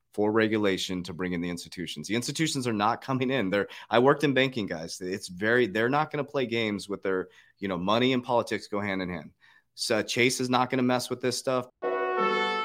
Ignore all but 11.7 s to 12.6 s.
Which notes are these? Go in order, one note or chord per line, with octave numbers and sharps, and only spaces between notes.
C#4 F#4 B4 E5
G3 B3 A4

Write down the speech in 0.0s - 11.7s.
for regulation to bring in the institutions. The institutions are not coming in. They're I worked in banking, guys. It's very they're not going to play games with their, you know, money and politics go hand in hand. So Chase is not going to mess with this stuff.